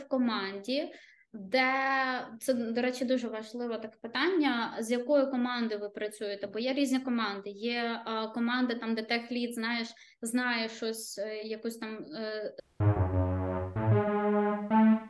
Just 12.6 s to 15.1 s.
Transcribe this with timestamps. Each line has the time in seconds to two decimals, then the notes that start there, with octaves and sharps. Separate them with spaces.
12.80 G#2
12.96 F#2
13.13 F#2
13.76 A2
13.91 G#3
14.07 G#3
14.70 A3